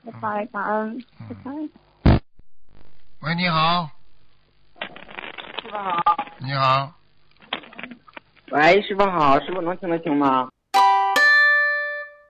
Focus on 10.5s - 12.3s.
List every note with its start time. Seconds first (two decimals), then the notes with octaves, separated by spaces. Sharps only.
10.74 G4 B5 D6
11.16 D5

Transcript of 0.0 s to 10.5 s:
拜拜，感恩，嗯。拜拜。喂，你好，师傅好，你好，喂，师傅好，师傅能听得清吗？